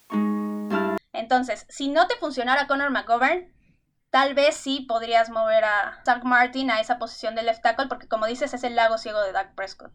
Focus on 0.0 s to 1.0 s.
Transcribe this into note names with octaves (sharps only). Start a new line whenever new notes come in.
G#3 D#4 C#6
G2 D4 E4 A5 F6